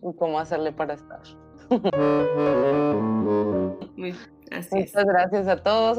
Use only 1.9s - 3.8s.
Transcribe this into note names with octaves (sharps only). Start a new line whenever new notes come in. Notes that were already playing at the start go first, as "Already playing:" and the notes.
D3 C#5
B4
D3
C#5
B2
C#3
D3 D5
G#2
A2
F#2
G#2
G#2
F#2 D5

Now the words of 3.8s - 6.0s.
Así Muchas gracias a todos.